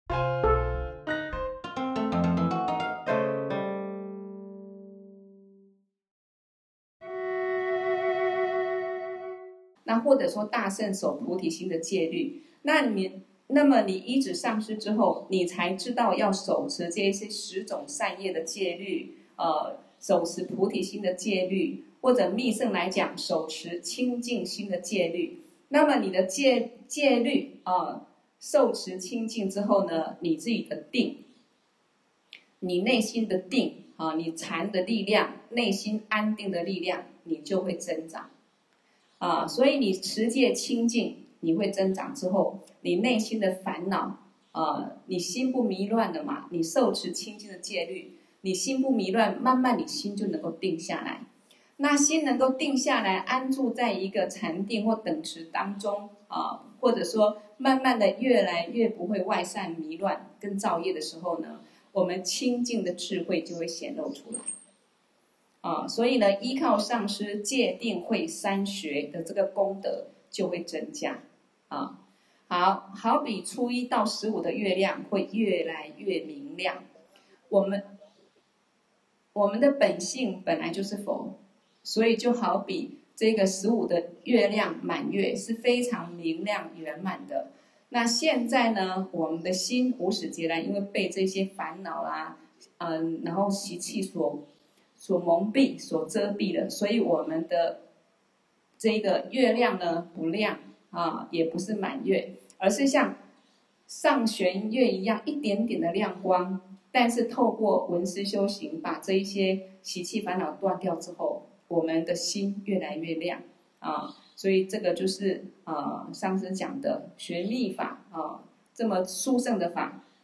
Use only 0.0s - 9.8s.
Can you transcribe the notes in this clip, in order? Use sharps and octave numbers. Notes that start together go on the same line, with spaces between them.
C3 F4 C5 G#5
B1 A4
D3
D#4 F#6 A#6
D3 C5
F4
C4
A3
F2
F3
E3
F#4
D#4
F5
C#3 A3 C5 D#5
G3
F#4 E5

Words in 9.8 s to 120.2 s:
那或者说大圣守菩提心的戒律，那你那么你依止上师之后，你才知道要手持这些十种善业的戒律，呃。手持菩提心的戒律，或者密圣来讲，手持清净心的戒律。那么你的戒戒律啊，受持清净之后呢，你自己的定，你内心的定啊，你禅的力量，内心安定的力量，你就会增长啊。所以你持戒清净，你会增长之后，你内心的烦恼啊，你心不迷乱了嘛？你受持清净的戒律。你心不迷乱，慢慢你心就能够定下来。那心能够定下来，安住在一个禅定或等持当中啊，或者说慢慢的越来越不会外散迷乱跟造业的时候呢，我们清净的智慧就会显露出来。啊，所以呢，依靠上师戒定慧三学的这个功德就会增加。啊，好，好比初一到十五的月亮会越来越明亮，我们。我们的本性本来就是佛，所以就好比这个十五的月亮满月是非常明亮圆满的。那现在呢，我们的心无始劫来，因为被这些烦恼啦，嗯，然后习气所所蒙蔽、所遮蔽的，所以我们的这个月亮呢不亮啊，也不是满月，而是像上弦月一样一点点的亮光。但是透过闻思修行，把这一些习气烦恼断掉之后，我们的心越来越亮啊！所以这个就是啊，上次讲的学密法啊，这么殊胜的法，